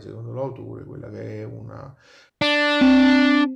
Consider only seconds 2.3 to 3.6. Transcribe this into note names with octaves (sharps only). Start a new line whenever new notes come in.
D4
C4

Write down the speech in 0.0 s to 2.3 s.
secondo l'autore quella che è una